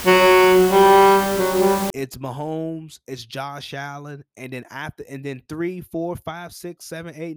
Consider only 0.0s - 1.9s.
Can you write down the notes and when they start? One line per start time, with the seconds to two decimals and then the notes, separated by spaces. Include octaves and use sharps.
0.06 F#3
0.71 G3
1.37 F#3
1.60 G3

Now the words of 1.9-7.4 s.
it's Mahomes, it's Josh Allen, and then after, and then three, four, five, six, seven, eight,